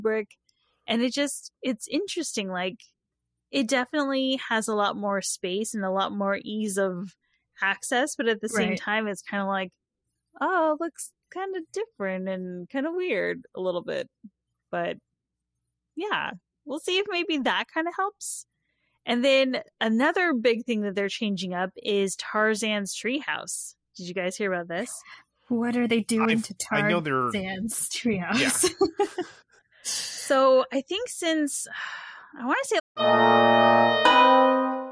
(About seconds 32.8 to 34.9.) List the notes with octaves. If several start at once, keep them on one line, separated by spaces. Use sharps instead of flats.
A#2 A3 D#5
C4 B4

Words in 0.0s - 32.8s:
brick, and it just it's interesting. Like, it definitely has a lot more space and a lot more ease of access, but at the same Right. time, it's kind of like, oh, it looks kind of different and kind of weird a little bit. But yeah, we'll see if maybe that kind of helps. And then another big thing that they're changing up is Tarzan's treehouse. Did you guys hear about this? What are they doing I've- to I know they're- Tarzan's treehouse? So I think since I want to say